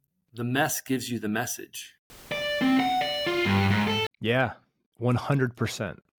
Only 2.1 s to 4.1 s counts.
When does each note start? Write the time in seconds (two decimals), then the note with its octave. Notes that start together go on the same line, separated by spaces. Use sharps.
2.32 D5
2.62 C4
2.80 F#5
3.01 D5
3.27 F4
3.45 G2
3.70 G#2
3.87 A4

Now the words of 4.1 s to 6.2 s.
Yeah. 100%.